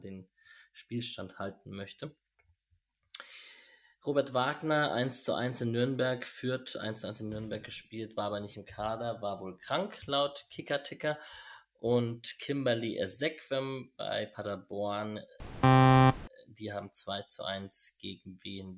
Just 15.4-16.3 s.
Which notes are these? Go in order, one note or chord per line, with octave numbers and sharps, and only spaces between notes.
C3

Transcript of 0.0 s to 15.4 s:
den Spielstand halten möchte. Robert Wagner 1 zu 1 in Nürnberg führt, 1 zu 1 in Nürnberg gespielt, war aber nicht im Kader, war wohl krank laut Kicker-Ticker. Und Kimberly Ezekwem bei Paderborn,